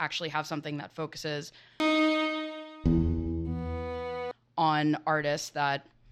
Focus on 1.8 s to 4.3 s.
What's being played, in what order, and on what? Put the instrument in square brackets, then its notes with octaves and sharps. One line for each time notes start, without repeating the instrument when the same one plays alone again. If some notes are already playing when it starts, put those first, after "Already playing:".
Already playing: [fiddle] D#4
[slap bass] E2
[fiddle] B3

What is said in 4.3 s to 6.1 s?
on artists that